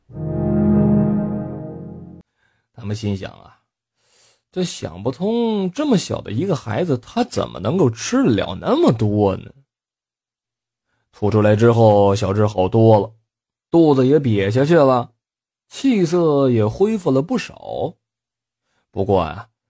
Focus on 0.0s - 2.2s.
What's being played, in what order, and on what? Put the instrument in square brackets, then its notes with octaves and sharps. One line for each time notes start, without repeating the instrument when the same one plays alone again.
[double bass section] F1 F2 D#3 F3 G#3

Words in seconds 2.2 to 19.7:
他们心想啊，这想不通，这么小的一个孩子，他怎么能够吃得了那么多呢？吐出来之后，小智好多了。肚子也瘪下去了，气色也恢复了不少。不过啊，